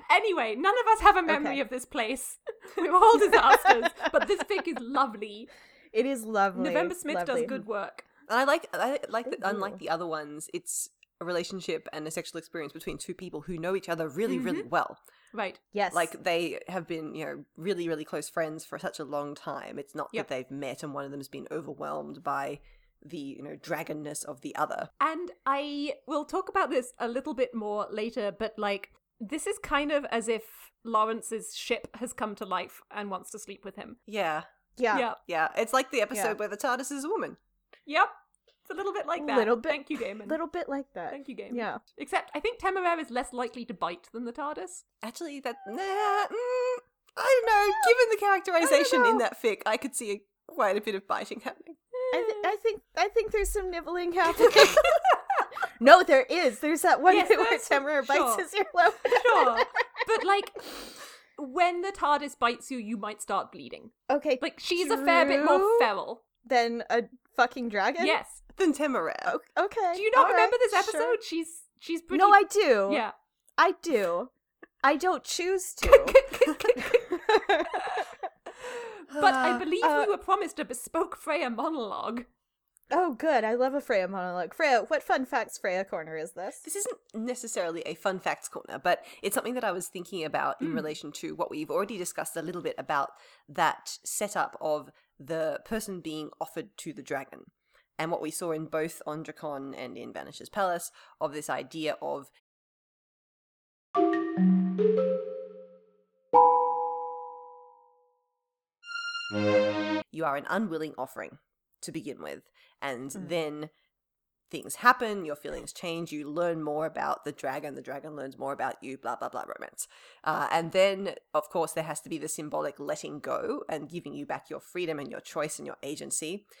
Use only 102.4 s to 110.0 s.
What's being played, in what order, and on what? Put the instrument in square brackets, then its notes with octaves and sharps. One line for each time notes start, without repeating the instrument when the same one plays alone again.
[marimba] E4 F#4 G4 F5 D6
A#6
F#3
G#4 A4
C5 E6
[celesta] B4 G#5 A#5 B5
[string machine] F6
G#2 C5
D#4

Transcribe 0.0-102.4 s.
Anyway, none of us have a memory Okay. of this place. We're all disasters, but this fic is lovely. It is lovely. November Smith lovely. does good work. And I like, I like that. Unlike the other ones, it's a relationship and a sexual experience between two people who know each other really, really well. Right. Yes. Like they have been, you know, really, really close friends for such a long time. It's not Yep. that they've met and one of them's been overwhelmed by the, you know, dragonness of the other. And I will talk about this a little bit more later, but like, this is kind of as if Lawrence's ship has come to life and wants to sleep with him. Yeah, yeah. Yeah. yeah. It's like the episode Yeah. where the TARDIS is a woman. Yep. It's a little bit like that. Little bit- Thank you, Damon. A little bit like that. Thank you, Game. Yeah. Except I think Temeraire is less likely to bite than the TARDIS. Actually, that nah, mm, I don't know. Given the characterization in that fic, I could see a, quite a bit of biting happening. I, th- I think I think there's some nibbling happening. no, there is. There's that one Yes, bit where there's- Temeraire bites sure. his earlobe. Sure. but like when the TARDIS bites you, you might start bleeding. okay, Like she's a fair bit more feral. than a fucking dragon. Yes. Than Temeraire. Okay. Do you not all remember right, this episode? sure. She's she's pretty No, I do. Yeah. I do. I don't choose to. But I believe Uh, we were promised a bespoke Freya monologue. oh, good. I love a Freya monologue. Freya, what fun facts Freya corner is this? This isn't necessarily a fun facts corner, but it's something that I was thinking about in Mm. relation to what we've already discussed a little bit about that setup of the person being offered to the dragon. And what we saw in both ondrakon and in Vanisher's Palace of this idea of